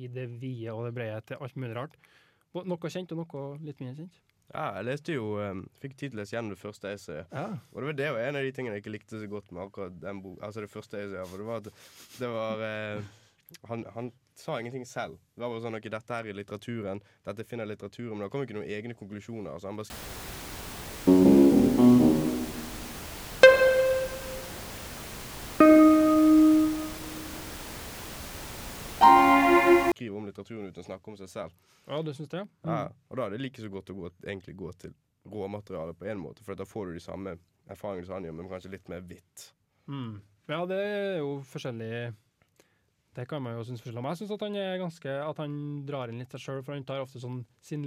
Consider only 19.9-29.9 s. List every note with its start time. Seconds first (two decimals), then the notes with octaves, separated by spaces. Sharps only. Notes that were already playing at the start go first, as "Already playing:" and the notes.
21.07 F#2
21.25 C#2
21.51 E1
21.78 B2
21.99 D#2
23.43 C5
25.60 D#4
29.01 C#4 F4 G5 A#5 C6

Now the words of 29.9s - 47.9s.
skriver om litteraturen uten å snakke om seg selv. ja, det synes jeg. Mm. Ja, og da er det like så godt å gå, egentlig gå til råmaterialet på en måte, for da får du de samme erfaringene som han gjør, men kanskje litt mer hvitt. Mm. Ja, det er jo forskjellig Det kan man jo synes forskjellig om. Jeg syns at han er ganske At han drar inn litt seg sjøl, for han tar ofte sånn sin